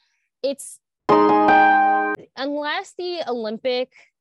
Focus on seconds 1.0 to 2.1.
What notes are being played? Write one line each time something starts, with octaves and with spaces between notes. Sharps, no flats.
G#3 D#4 C6
G#5
G5